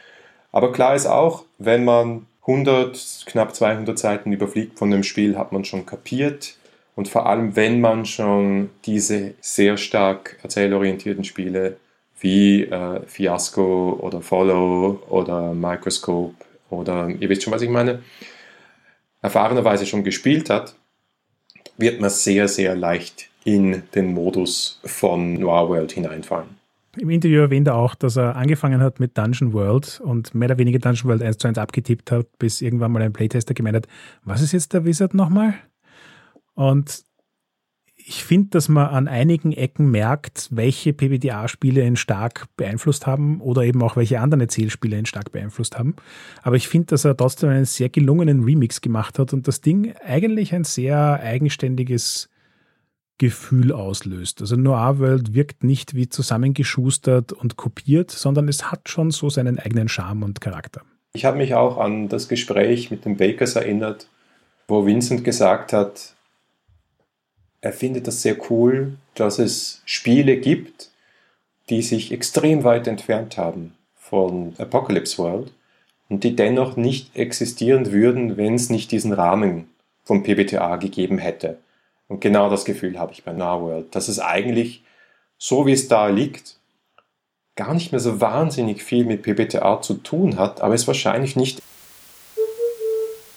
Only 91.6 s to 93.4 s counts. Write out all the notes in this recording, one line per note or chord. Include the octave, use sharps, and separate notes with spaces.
A4
A#4
A4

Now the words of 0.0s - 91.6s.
Aber klar ist auch, wenn man 100, knapp 200 Seiten überfliegt von dem Spiel, hat man schon kapiert. Und vor allem, wenn man schon diese sehr stark erzählorientierten Spiele wie äh, Fiasco oder Follow oder Microscope oder ihr wisst schon, was ich meine, erfahrenerweise schon gespielt hat, wird man sehr, sehr leicht in den Modus von Noir World hineinfallen. Im Interview erwähnt er auch, dass er angefangen hat mit Dungeon World und mehr oder weniger Dungeon World 1 zu 1 abgetippt hat, bis irgendwann mal ein Playtester gemeint hat, was ist jetzt der Wizard nochmal? Und ich finde, dass man an einigen Ecken merkt, welche PBTA-Spiele ihn stark beeinflusst haben oder eben auch welche anderen Erzählspiele ihn stark beeinflusst haben. Aber ich finde, dass er trotzdem einen sehr gelungenen Remix gemacht hat und das Ding eigentlich ein sehr eigenständiges Gefühl auslöst. Also Noir World wirkt nicht wie zusammengeschustert und kopiert, sondern es hat schon so seinen eigenen Charme und Charakter. Ich habe mich auch an das Gespräch mit den Bakers erinnert, wo Vincent gesagt hat, er findet das sehr cool, dass es Spiele gibt, die sich extrem weit entfernt haben von Apocalypse World und die dennoch nicht existieren würden, wenn es nicht diesen Rahmen vom PBTA gegeben hätte. Und genau das Gefühl habe ich bei Narworld, dass es eigentlich, so wie es da liegt, gar nicht mehr so wahnsinnig viel mit PBTA zu tun hat, aber es wahrscheinlich nicht